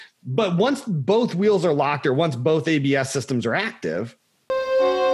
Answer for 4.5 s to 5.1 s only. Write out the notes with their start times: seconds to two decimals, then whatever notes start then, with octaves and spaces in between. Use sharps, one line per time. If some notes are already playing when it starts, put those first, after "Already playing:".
Already playing: C5
4.77 C#4 F#4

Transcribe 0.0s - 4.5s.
But once both wheels are locked or once both ABS systems are active,